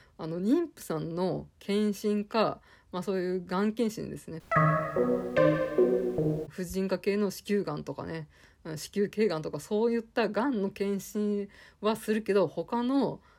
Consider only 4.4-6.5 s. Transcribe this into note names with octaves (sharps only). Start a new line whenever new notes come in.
E5
D#3 C#5 D#5
F#3 B3
D#3 C5 D5
F#3 B3
D#3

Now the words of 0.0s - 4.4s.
あの、妊婦さんの検診か、まあ、そういうがん検診ですね。